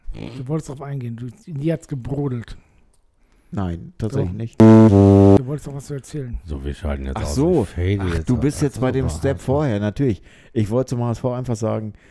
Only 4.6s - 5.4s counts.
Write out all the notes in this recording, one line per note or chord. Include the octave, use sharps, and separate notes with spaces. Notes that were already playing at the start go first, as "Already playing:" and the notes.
Already playing: A2
G2